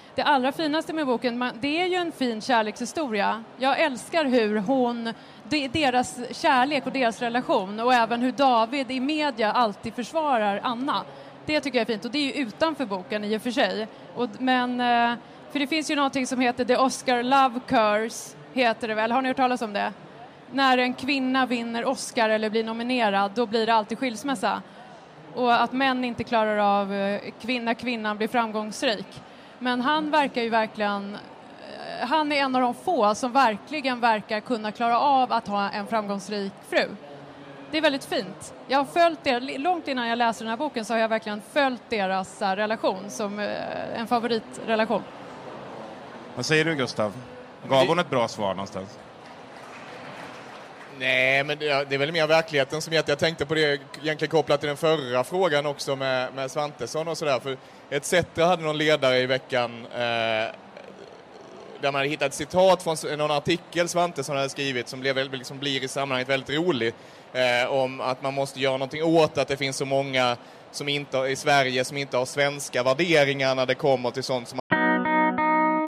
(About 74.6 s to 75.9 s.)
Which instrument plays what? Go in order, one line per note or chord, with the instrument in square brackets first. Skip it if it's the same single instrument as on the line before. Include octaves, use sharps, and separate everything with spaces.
[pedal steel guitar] F#3 B3 D#4
D#4
D#4